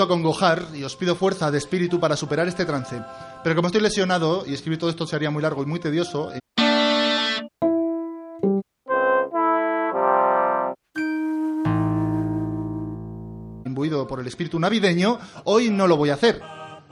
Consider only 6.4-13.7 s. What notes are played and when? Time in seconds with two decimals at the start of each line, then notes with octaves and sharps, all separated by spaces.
6.58 A3 A#3 D4
7.62 E4
8.43 G3
8.89 C#2 C4 C5
9.34 A3 E4
9.93 C3 F3 G3
10.96 D#4 G6 D7
11.65 A1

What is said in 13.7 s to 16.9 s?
imbuido por el espíritu navideño, hoy no lo voy a hacer.